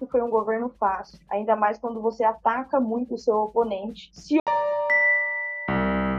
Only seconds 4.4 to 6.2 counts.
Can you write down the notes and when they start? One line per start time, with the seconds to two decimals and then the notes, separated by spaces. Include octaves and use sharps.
4.47 D5 A#5
4.90 B6
5.68 C2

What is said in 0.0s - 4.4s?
que foi um governo fácil, ainda mais quando você ataca muito o seu oponente, se